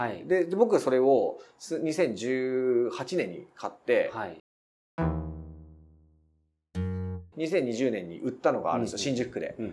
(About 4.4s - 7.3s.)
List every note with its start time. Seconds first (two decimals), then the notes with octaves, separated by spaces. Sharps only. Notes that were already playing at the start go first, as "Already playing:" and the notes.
4.98 D#2 E3
6.75 F#2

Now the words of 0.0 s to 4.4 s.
はいでで、僕はそれをす2018年に買って、はい。